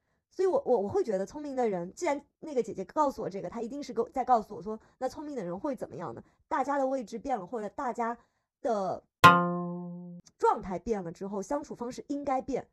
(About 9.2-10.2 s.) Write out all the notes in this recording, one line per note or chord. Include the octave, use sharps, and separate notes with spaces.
F3